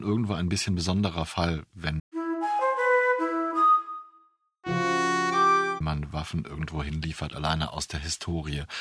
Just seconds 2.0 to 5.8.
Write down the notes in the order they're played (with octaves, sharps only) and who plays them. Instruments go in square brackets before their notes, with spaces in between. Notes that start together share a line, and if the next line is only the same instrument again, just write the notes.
[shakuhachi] E4
G#5
C5
B4
E4
D#6
[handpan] C#3 F3 F4 [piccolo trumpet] F#4
[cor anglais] G4 [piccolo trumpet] D6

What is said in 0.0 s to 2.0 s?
irgendwo ein bisschen besonderer Fall, wenn